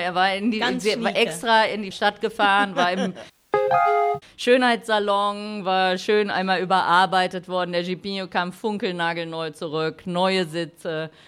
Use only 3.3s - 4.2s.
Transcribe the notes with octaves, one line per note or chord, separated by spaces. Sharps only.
G#4 C5
F5 G5 G#5 D#6
G#4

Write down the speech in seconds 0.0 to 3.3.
Er war, in die, sie- war extra in die Stadt gefahren, war im